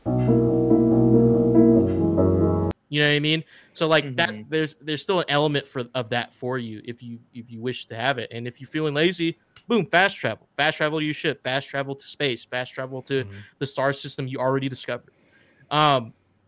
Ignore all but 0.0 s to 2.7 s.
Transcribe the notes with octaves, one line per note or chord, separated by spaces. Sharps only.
B1
A#2 A#3 E4
B1
A#2 A#3 E4
B1
A#2 A#3 E4
B1
A#2 A#3 E4
F#2
E3 G#3
F#2
E3 G#3